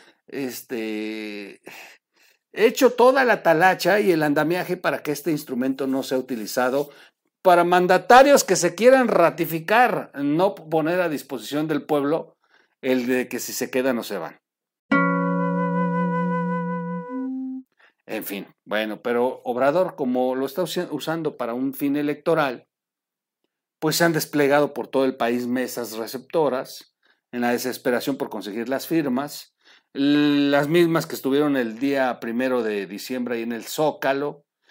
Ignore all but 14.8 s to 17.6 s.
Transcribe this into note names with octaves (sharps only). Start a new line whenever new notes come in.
F3 C#4 B4
C4